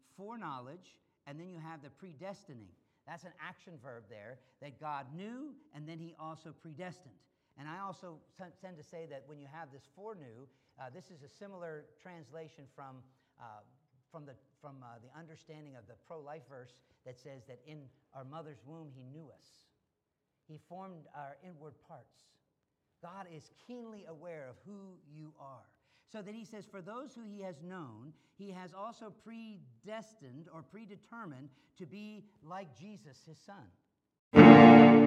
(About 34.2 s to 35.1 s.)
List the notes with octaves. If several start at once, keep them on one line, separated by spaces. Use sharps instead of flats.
A#2 D3